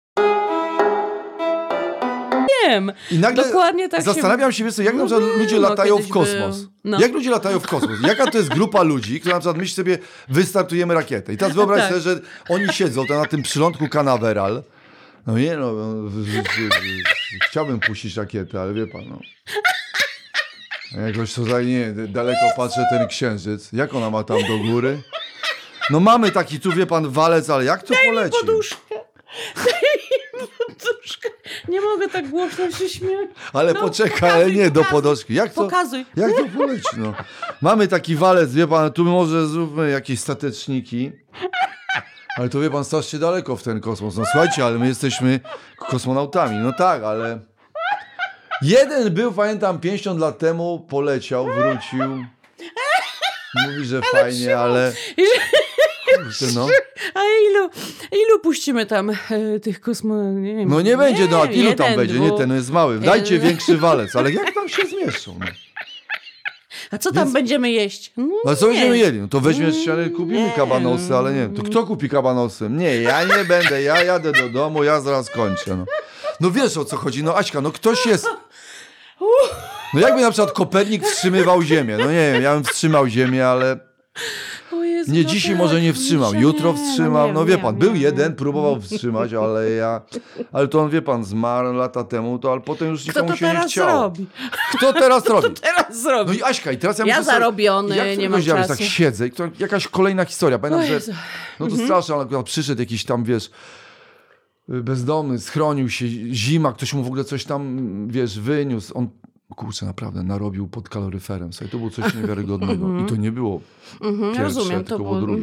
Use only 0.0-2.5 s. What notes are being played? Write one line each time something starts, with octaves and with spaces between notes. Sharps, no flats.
G#3 G#4
E4
G#3
E4
F3 D5
B3 B5
C4